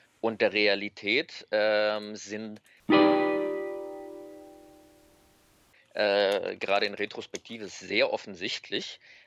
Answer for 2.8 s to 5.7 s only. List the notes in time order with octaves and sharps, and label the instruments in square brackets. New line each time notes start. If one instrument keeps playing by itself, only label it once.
[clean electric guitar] D#4 F4 G4 B4 D5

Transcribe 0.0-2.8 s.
und der Realität ähm, sind